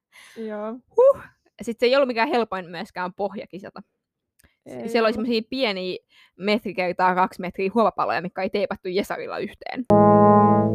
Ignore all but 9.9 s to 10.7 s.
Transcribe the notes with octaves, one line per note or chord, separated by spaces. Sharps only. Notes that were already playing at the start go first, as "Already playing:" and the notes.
Already playing: A2 E3 G#3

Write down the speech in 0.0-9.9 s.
Joo. Sitten se ei ollut mikään helpoin myöskään pohjakisata. Ei siellä oli semmoisia pieniä metri kertaa kaksi metriä huovapaloja, mikä ei teipattu Jesarilla yhteen.